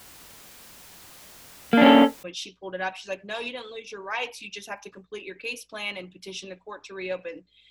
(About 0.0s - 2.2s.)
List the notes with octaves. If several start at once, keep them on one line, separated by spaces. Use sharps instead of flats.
A#3 C#4 D4 A4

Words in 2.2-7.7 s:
And she pulled it up. She's like, no, you didn't lose your rights. You just have to complete your case plan and petition the court to reopen